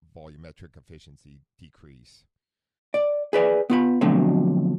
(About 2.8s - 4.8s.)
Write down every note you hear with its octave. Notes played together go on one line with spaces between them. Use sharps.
D5
G#4 B4 D5 G#5
B3 F4 B5
B2 D3 F3 F#3 A3 C4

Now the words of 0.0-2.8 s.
volumetric efficiency decrease.